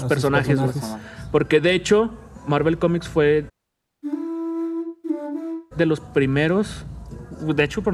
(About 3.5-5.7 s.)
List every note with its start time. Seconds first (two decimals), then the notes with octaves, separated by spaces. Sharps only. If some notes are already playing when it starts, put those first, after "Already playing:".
4.03 D4
4.13 E4
5.04 E4
5.09 D4
5.33 E4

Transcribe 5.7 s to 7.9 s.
de los primeros, de hecho, por